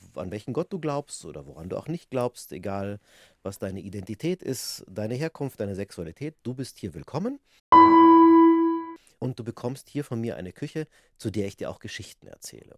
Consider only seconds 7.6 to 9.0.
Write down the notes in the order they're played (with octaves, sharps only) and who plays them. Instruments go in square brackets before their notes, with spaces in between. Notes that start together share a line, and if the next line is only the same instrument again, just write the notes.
[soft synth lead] E4 [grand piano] B5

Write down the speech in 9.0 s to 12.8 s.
und du bekommst hier von mir eine Küche, zu der ich dir auch Geschichten erzähle.